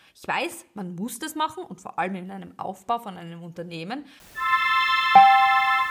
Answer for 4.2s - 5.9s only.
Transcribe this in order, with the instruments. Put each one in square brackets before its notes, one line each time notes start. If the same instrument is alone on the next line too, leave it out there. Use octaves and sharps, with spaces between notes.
[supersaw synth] C6 E6 A6
[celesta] G5